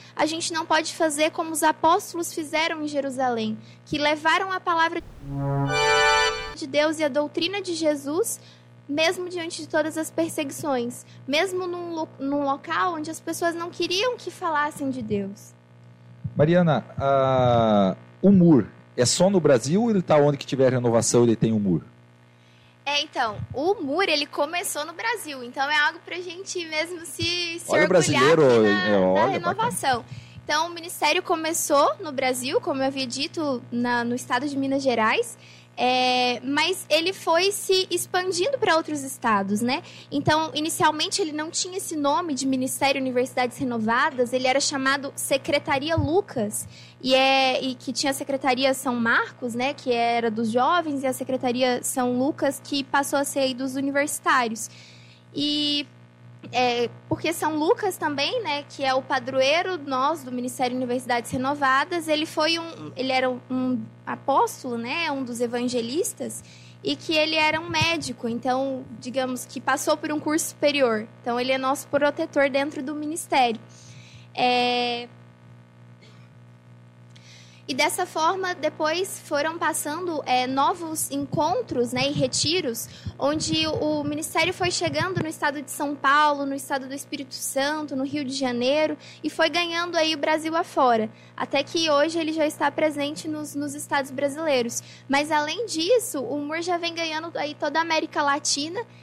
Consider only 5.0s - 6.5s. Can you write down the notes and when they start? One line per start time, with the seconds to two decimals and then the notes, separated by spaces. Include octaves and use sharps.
5.20 C#3
5.68 A4 B4 D5 G5 D6 F#6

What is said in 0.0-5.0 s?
a gente não pode fazer como os apóstolos fizeram em Jerusalém, que levaram a palavra